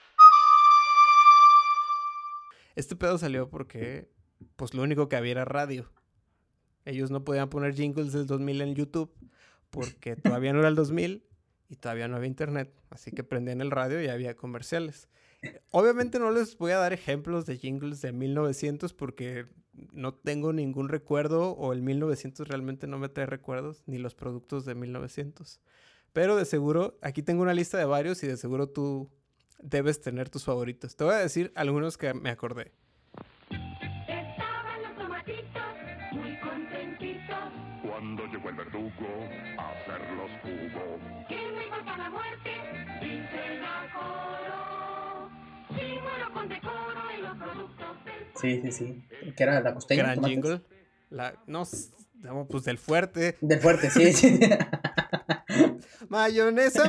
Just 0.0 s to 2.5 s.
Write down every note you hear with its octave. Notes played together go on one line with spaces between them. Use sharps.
D#6
D6